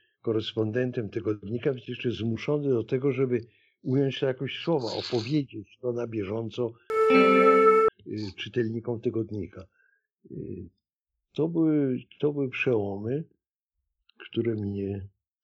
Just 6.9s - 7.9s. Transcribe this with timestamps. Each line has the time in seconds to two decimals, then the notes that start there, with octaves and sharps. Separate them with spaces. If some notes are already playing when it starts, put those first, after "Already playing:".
Already playing: A4
7.10 G3 C4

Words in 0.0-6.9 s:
korespondentem tygodnika, więc jeszcze zmuszony do tego, żeby ująć to jakoś słowa, opowiedzieć to na bieżąco